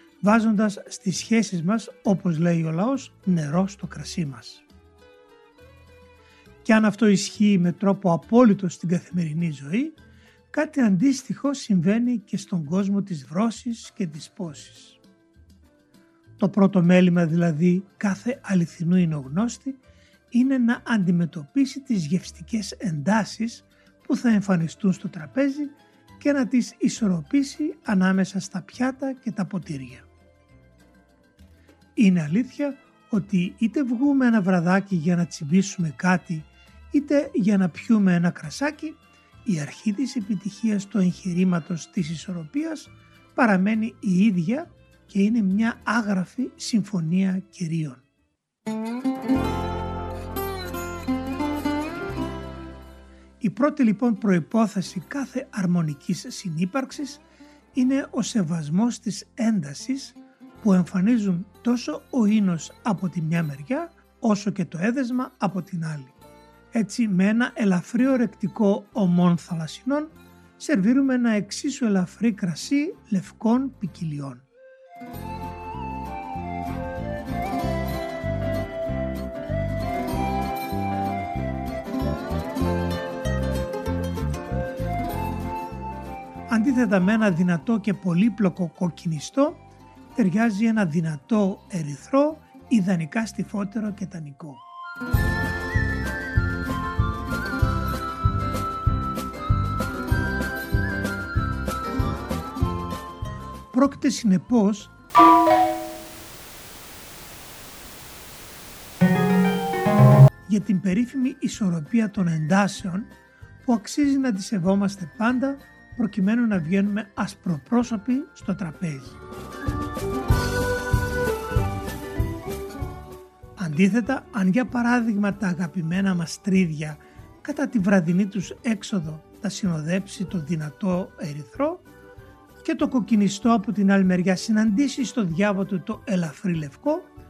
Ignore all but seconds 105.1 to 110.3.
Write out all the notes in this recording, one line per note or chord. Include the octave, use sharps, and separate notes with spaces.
E4 F5 B5 D6
D#5 F#5
F#3
G#4
A#4
G5
F#4
G#3
C3
C#3